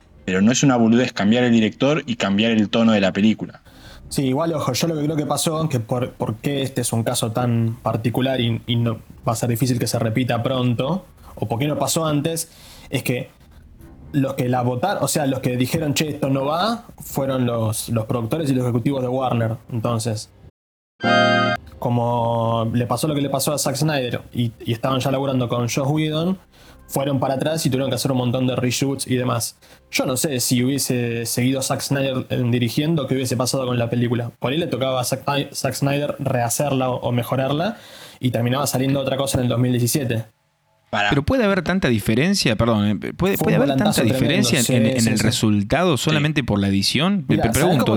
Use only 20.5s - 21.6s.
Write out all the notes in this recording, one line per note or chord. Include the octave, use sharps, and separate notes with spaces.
A#2 G3 C4 D#5 F5 G6